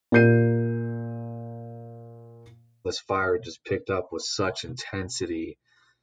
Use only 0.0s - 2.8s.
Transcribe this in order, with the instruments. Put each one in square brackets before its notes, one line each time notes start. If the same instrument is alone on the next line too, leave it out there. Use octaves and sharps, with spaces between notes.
[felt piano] A#2 G4 A#4 G6 C7 D#7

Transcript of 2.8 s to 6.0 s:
This fire just picked up with such intensity